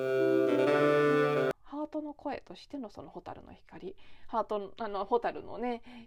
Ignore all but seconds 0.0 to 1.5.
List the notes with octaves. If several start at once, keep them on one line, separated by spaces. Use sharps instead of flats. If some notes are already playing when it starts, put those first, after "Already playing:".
Already playing: C3
E4
B2 D4
C3
D3
D4
C4
C3